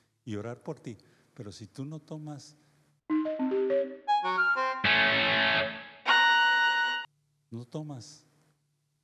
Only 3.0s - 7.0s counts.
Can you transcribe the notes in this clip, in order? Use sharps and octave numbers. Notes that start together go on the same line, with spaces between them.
D#4
D#5
C4
G4
C#5
G#5
F#3
F6
C4
A3 C#4
A#5 F#6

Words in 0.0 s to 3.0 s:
y orar por ti, pero si tú no tomas,